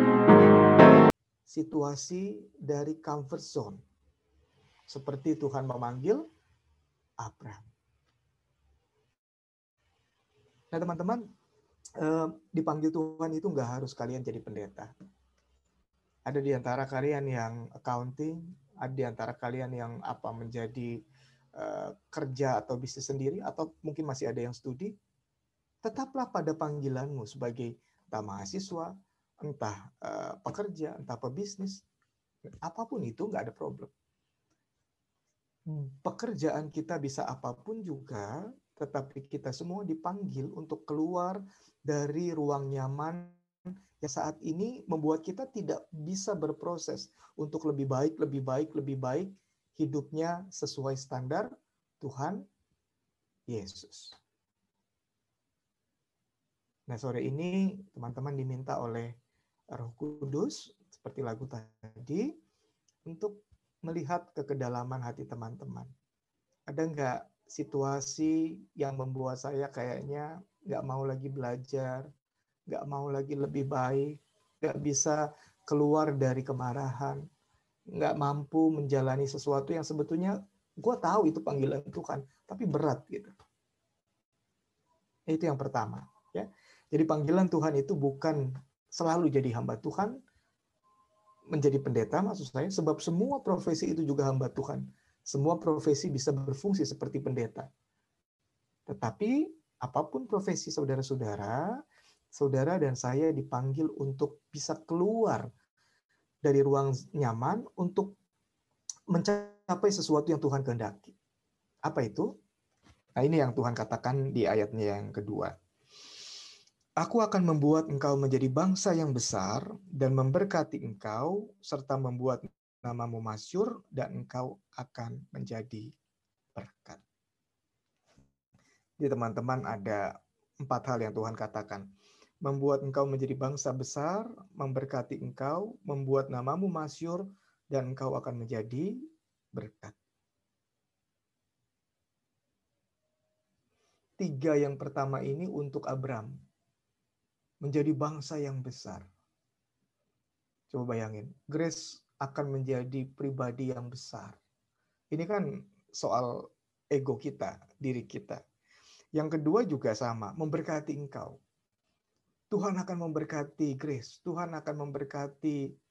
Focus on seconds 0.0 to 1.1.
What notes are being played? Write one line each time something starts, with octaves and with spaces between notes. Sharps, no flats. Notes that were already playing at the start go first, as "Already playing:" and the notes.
Already playing: B2 G#3 C4 D#4
G#2 D#3 F#3
D#3 F#3 A3 C4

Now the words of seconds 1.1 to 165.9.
situasi dari comfort zone. Seperti Tuhan memanggil Abraham. Nah teman-teman, eh, dipanggil Tuhan itu nggak harus kalian jadi pendeta. Ada di antara kalian yang accounting, ada di antara kalian yang apa menjadi eh, kerja atau bisnis sendiri, atau mungkin masih ada yang studi. Tetaplah pada panggilanmu sebagai mahasiswa, entah uh, pekerja, entah pebisnis, apa pun itu nggak ada problem. pekerjaan kita bisa apa pun juga, tetapi kita semua dipanggil untuk keluar dari ruang nyaman yang saat ini membuat kita tidak bisa berproses untuk lebih baik, lebih baik, lebih baik hidupnya sesuai standar Tuhan Yesus. Nah, sore ini teman-teman diminta oleh Roh Kudus seperti lagu tadi untuk melihat ke kedalaman hati teman-teman. Ada nggak situasi yang membuat saya kayaknya nggak mau lagi belajar, nggak mau lagi lebih baik, nggak bisa keluar dari kemarahan, nggak mampu menjalani sesuatu yang sebetulnya gue tahu itu panggilan Tuhan, tapi berat gitu. Itu yang pertama. Ya, jadi panggilan Tuhan itu bukan selalu jadi hamba Tuhan, menjadi pendeta maksud saya, sebab semua profesi itu juga hamba Tuhan. Semua profesi bisa berfungsi seperti pendeta. Tetapi apa pun profesi saudara-saudara, saudara dan saya dipanggil untuk bisa keluar dari ruang nyaman untuk mencapai sesuatu yang Tuhan kehendaki. Apa itu? Nah ini yang Tuhan katakan di ayatnya yang kedua. Aku akan membuat engkau menjadi bangsa yang besar dan memberkati engkau, serta membuat namamu masyur, dan engkau akan menjadi berkat. Jadi teman-teman ada empat hal yang Tuhan katakan. Membuat engkau menjadi bangsa besar, memberkati engkau, membuat namamu masyur, dan engkau akan menjadi berkat. Tiga yang pertama ini untuk Abram menjadi bangsa yang besar. Coba bayangin, Grace akan menjadi pribadi yang besar. Ini kan soal ego kita, diri kita. Yang kedua juga sama, memberkati engkau. Tuhan akan memberkati Grace, Tuhan akan memberkati